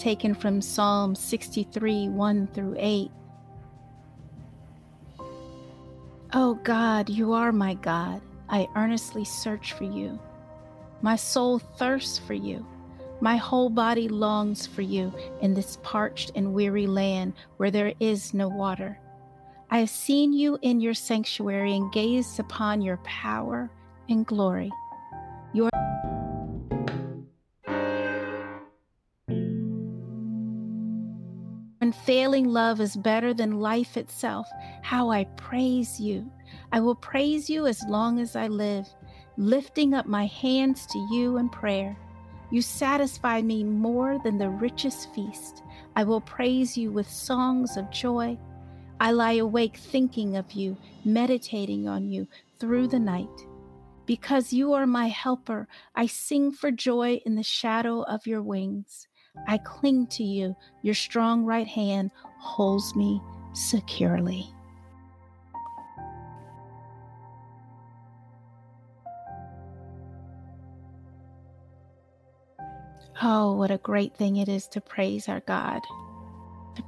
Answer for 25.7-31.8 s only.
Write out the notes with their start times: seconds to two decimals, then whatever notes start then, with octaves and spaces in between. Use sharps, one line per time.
25.73 F1 C#2 E5 G5
26.04 A1 D#2 G#2
26.55 B1
26.71 D2 C3 A#3 G#4
26.92 C3 E3
27.67 G2 D4 D#4 G#4 C5
29.28 B2 F3 A3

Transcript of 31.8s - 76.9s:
unfailing love is better than life itself. How I praise you. I will praise you as long as I live, lifting up my hands to you in prayer. You satisfy me more than the richest feast. I will praise you with songs of joy. I lie awake thinking of you, meditating on you through the night. Because you are my helper, I sing for joy in the shadow of your wings. I cling to you. Your strong right hand holds me securely. Oh, what a great thing it is to praise our God, to